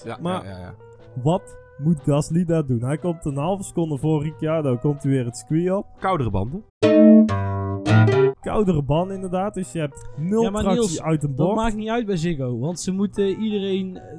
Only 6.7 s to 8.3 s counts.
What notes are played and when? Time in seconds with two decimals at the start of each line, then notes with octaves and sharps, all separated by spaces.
6.83 A3 D#4
7.29 G2
7.86 A2 F3 D#4
8.07 C#3 G4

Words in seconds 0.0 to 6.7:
Ja, maar ja, ja, ja. wat moet Gasly daar doen? Hij komt een halve seconde voor Ricciardo. Komt hij weer het circuit op. Koudere banden.